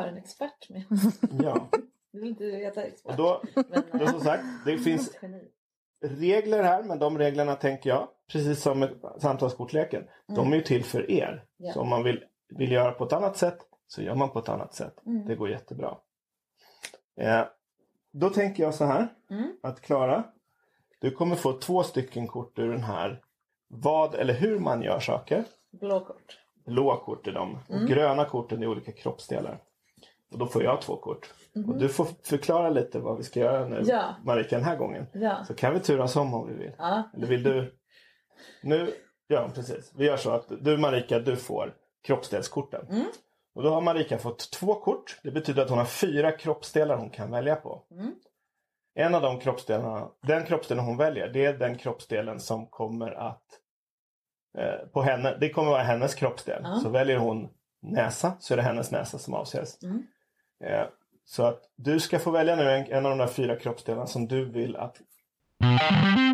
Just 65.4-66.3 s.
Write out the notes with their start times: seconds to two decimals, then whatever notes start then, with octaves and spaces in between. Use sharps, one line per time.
65.62 B2
65.77 D#5 G5
65.90 D#3 G3
66.03 G3
66.16 C4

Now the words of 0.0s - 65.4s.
en expert med. Ja. Du vill inte heta expert. Och då, Men, då som sagt, det finns ett geni. regler här, men de reglerna tänker jag, precis som med samtalskortleken, de är ju till för er. Ja. Så om man vill, vill göra på ett annat sätt så gör man på ett annat sätt. Mm. Det går jättebra. Eh, då tänker jag så här, Mm. att Klara, du kommer få två stycken kort ur den här vad eller hur man gör saker. Blå kort. Blå kort är de. Och Mm. gröna korten är olika kroppsdelar. Och då får jag två kort. Och du får förklara lite vad vi ska göra nu. Ja. Marika, den här gången. Ja. Så kan vi turas om om vi vill. Ja. Eller vill du? Nu, ja precis. Vi gör så att du Marika, du får kroppsdelskorten. Mm. Och då har Marika fått två kort. Det betyder att hon har fyra kroppsdelar hon kan välja på. Mm. En av de kroppsdelarna, den kroppsdelen hon väljer, det är den kroppsdelen som kommer att eh, på henne, det kommer vara hennes kroppsdel. Ja. Så väljer hon näsa så är det hennes näsa som avses. Mm. Eh, så att du ska få välja nu en, en av de där fyra kroppsdelarna som du vill att